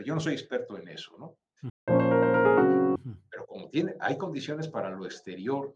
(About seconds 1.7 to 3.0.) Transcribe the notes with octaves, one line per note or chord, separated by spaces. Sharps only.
A#2 F3 A#3 C#4 C5
C5
A#4
C5
A#4
G#4
C#3 F#3 C4 F#4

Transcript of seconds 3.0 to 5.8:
Pero como tiene, hay condiciones para lo exterior